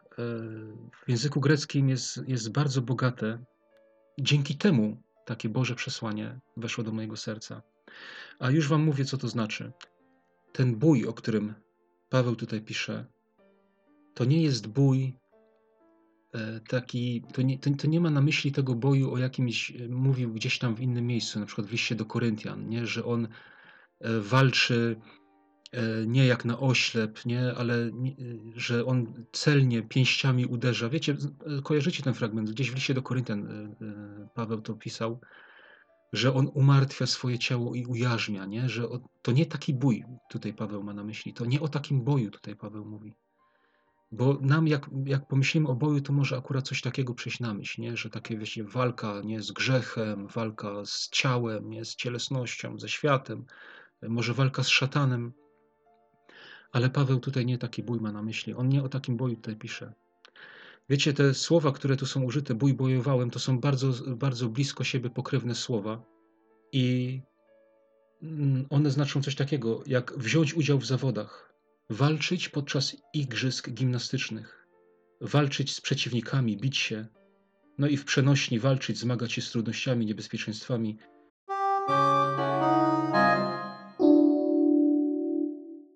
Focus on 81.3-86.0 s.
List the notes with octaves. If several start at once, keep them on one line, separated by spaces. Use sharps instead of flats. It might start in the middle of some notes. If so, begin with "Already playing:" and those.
G4
C#3 C#4 G4 D6 G6
C#4 E4 A4 F#5
D#4 F#6
G3 C4 F4 C5 D#5 G#5
D4 E4 F#4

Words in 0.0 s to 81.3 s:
w języku greckim jest, jest bardzo bogate. Dzięki temu takie Boże przesłanie weszło do mojego serca. A już Wam mówię, co to znaczy. Ten bój, o którym Paweł tutaj pisze, to nie jest bój e, taki, to nie, to, to nie ma na myśli tego boju, o jakimś mówił gdzieś tam w innym miejscu, na przykład w liście do Koryntian, nie? że on e, walczy nie jak na oślep, nie, ale e, że on celnie pięściami uderza. Wiecie, kojarzycie ten fragment, gdzieś w liście do Koryntian e, Paweł to pisał, że on umartwia swoje ciało i ujarzmia, nie? że to nie taki bój, tutaj Paweł ma na myśli, to nie o takim boju tutaj Paweł mówi. Bo nam, jak, jak pomyślimy o boju, to może akurat coś takiego przyjść na myśl, nie? że takie wiecie, walka nie z grzechem, walka z ciałem, nie? z cielesnością, ze światem, może walka z szatanem. Ale Paweł tutaj nie taki bój ma na myśli. On nie o takim boju tutaj pisze. Wiecie, te słowa, które tu są użyte, bój bojowałem, to są bardzo, bardzo blisko siebie pokrewne słowa. I mm, one znaczą coś takiego, jak wziąć udział w zawodach, walczyć podczas igrzysk gimnastycznych, walczyć z przeciwnikami, bić się, no i w przenośni walczyć, zmagać się z trudnościami, niebezpieczeństwami